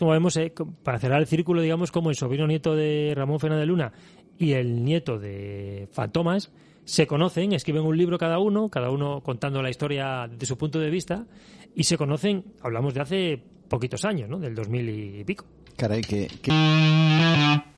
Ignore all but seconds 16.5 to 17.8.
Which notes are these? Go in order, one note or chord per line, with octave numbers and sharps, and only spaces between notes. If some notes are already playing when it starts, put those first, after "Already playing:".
Already playing: D#3
E3
D3